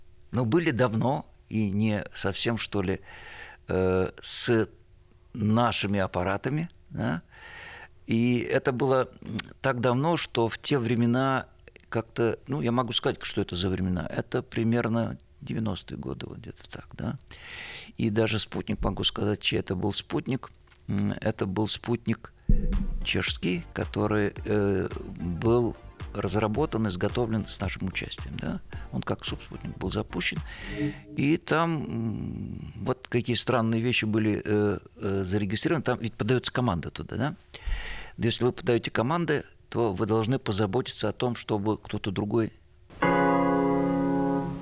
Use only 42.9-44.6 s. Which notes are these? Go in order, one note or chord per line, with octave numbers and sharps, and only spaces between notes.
C#3 F3 G#4 B4 C#5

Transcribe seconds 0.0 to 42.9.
Но были давно и не совсем, что ли, э, с нашими аппаратами. Да? И это было так давно, что в те времена как-то, ну, я могу сказать, что это за времена. Это примерно 90-е годы, вот где-то так, да. И даже спутник, могу сказать, чей это был спутник. Это был спутник чешский, который э, был разработан, изготовлен с нашим участием. Да? Он как субспутник был запущен. И там вот какие странные вещи были э, э, зарегистрированы. Там ведь подается команда туда. Да? Если вы подаете команды, то вы должны позаботиться о том, чтобы кто-то другой